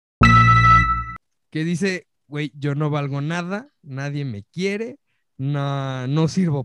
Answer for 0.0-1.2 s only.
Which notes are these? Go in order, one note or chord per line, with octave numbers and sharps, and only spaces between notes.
A#1 E6 B6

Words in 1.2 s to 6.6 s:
que dice, güey, yo no valgo nada, nadie me quiere, no, no sirvo